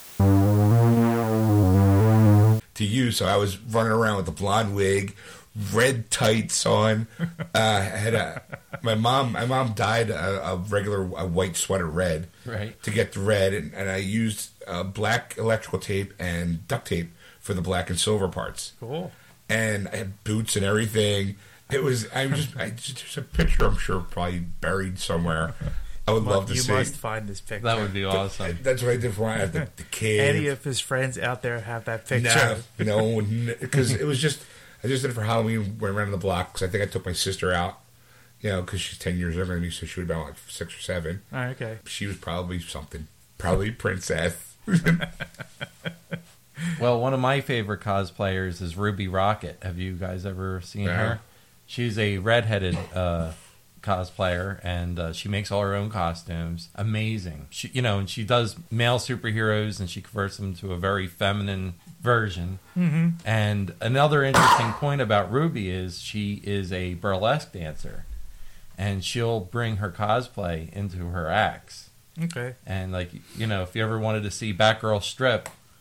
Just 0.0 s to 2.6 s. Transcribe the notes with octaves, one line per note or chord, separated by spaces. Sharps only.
G2
G#2
A#2
A#2
A2
G#2
F#2
G2
A2
G#2
A2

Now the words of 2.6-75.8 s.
to use, so I was running around with a blonde wig, red tights on. Uh, I had a my mom. My mom dyed a, a regular a white sweater red Right. to get the red, and, and I used uh, black electrical tape and duct tape for the black and silver parts. Cool. And I had boots and everything. It was. I just. I just there's a picture. I'm sure probably buried somewhere. I would love to you see. You must find this picture. That would be awesome. That's what I did for my the, the kid. Any of his friends out there have that picture? No, you know, because it was just I just did it for Halloween. Went around the block because I think I took my sister out. You know, because she's ten years younger than me, so she would have been like six or seven. Oh, okay. She was probably something, probably princess. Well, one of my favorite cosplayers is Ruby Rocket. Have you guys ever seen Uh-huh. her? She's a redheaded uh, cosplayer, and uh, she makes all her own costumes. Amazing. She, you know, and she does male superheroes, and she converts them to a very feminine version. Mm-hmm. And another interesting point about Ruby is she is a burlesque dancer, and she'll bring her cosplay into her acts. Okay. And like you know, if you ever wanted to see Batgirl strip,